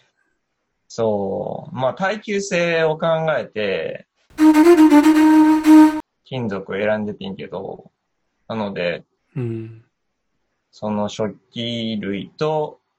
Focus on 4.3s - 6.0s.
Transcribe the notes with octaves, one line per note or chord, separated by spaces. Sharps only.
D#4
D#4
F4
D#4
D4
D#4
D#4
D#4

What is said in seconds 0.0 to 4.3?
そう、まあ耐久性を考えて